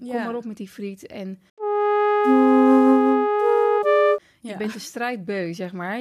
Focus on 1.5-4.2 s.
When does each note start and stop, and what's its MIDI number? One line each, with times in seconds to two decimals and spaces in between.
1.61 3.81 68
2.26 3.21 60
3.41 3.77 70
3.84 4.14 68
3.84 4.13 74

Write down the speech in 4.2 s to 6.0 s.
je Ja. bent de strijd beu, zeg maar.